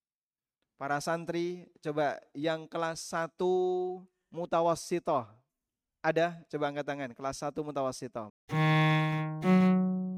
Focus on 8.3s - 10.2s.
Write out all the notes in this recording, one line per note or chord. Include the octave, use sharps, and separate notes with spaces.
D#3
F#3